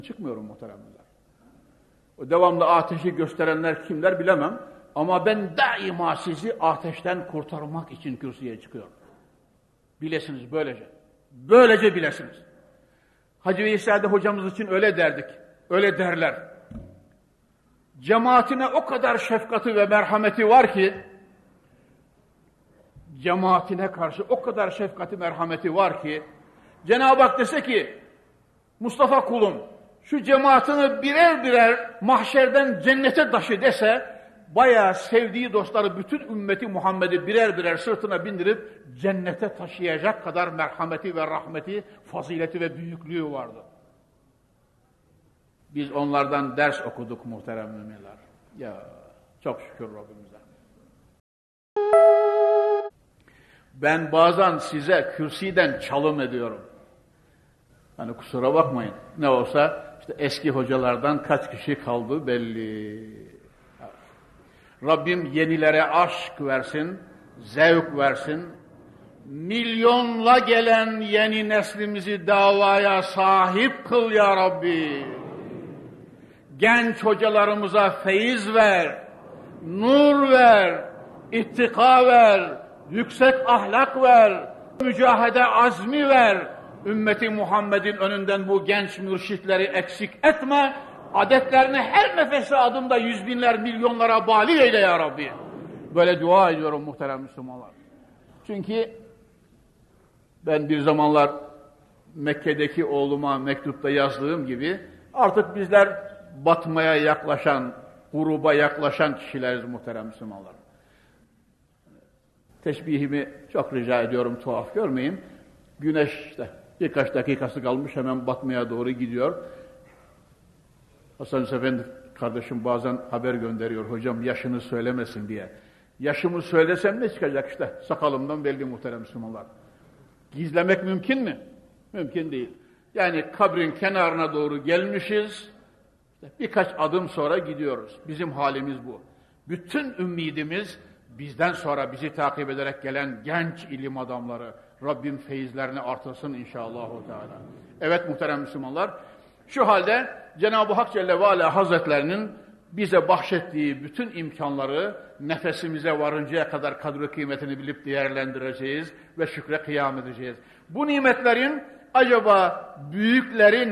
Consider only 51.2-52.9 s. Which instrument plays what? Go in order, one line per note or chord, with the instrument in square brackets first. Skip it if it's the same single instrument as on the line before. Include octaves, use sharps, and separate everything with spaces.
[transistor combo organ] G#4
[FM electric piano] E5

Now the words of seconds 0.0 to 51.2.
çıkmıyorum muhteremler. O devamlı ateşi gösterenler kimler bilemem. Ama ben daima sizi ateşten kurtarmak için kürsüye çıkıyorum. Bilesiniz böylece. Böylece bilesiniz. Hacı Veysel'de hocamız için öyle derdik. Öyle derler. Cemaatine o kadar şefkati ve merhameti var ki cemaatine karşı o kadar şefkati merhameti var ki Cenab-ı Hak dese ki Mustafa kulum şu cemaatini birer birer mahşerden cennete taşı dese bayağı sevdiği dostları bütün ümmeti Muhammed'i birer birer sırtına bindirip cennete taşıyacak kadar merhameti ve rahmeti, fazileti ve büyüklüğü vardı. Biz onlardan ders okuduk muhterem müminler. Ya çok şükür Rabbimize.